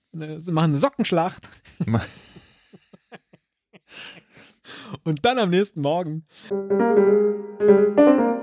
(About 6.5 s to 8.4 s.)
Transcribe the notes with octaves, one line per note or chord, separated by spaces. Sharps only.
G3
G3
A#3
G#3
G3
G#3
G#3
G3
G#3
D4
C4
A#3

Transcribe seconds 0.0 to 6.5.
Ne, Sie machen eine Sockenschlacht. Und dann am nächsten Morgen,